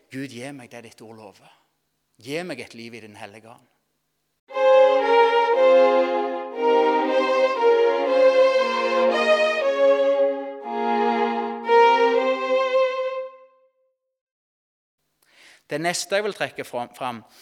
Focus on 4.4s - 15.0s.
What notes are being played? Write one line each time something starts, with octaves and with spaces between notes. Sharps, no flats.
C#4 G#4 C5
A#4
C4 F4 G#4 C5
C4 D#4 G4 A#4
C5
C#4 F4 G#4 A#4
C5
A#3 F4 G#4
D#5
C#4 G#4 C#5
A#3 F4 G#4
C4 G4 A#4
C5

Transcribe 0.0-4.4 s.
Gud gi meg det ditt ord lover. Gi meg et liv i Den hellige ånd.